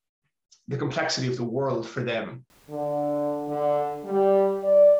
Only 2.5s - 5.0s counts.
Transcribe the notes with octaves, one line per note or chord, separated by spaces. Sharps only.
D3
D3
G3
D5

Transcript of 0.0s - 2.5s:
the complexity of the world for them.